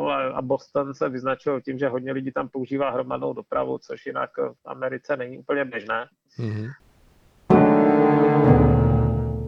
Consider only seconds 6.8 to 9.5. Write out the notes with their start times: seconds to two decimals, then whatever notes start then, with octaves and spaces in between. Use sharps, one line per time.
7.50 D3 D#3 F#3 G#3 A3 F#4
8.44 D2 A#2 C#3 B3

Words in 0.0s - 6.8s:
a Boston se vyznačují tím, že hodně lidí tam používá hromadnou dopravu, což jinak v Americe není úplně běžné. Mm-hmm.